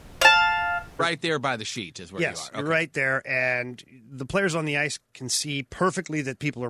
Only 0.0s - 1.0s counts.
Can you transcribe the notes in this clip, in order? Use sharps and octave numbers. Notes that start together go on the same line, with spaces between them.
F5 A5